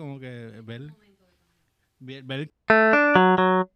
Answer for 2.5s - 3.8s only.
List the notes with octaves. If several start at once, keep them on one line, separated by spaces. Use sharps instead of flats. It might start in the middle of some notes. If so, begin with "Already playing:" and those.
A3
D4
F#3
F#3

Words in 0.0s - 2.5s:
como que ver, ver, ver el